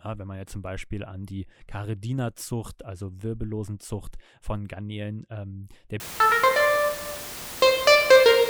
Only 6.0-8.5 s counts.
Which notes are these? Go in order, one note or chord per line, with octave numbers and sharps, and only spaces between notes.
A4
A#4
C5
D5
C5
D5
C5
A#4